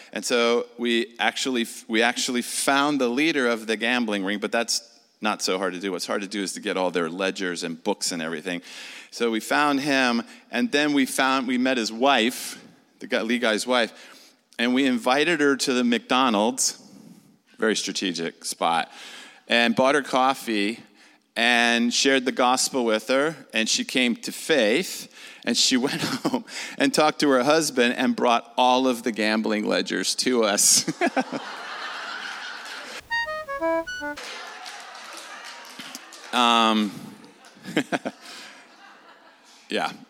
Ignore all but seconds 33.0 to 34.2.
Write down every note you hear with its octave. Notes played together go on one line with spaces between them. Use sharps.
A#5
D#5
C#5
E4
F#6
D4